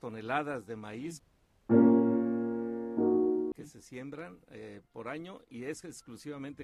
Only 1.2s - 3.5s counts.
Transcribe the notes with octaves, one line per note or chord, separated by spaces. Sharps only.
A#2 A#3 C#4
A#3 D#4 F#4 A#4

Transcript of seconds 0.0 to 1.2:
toneladas de maíz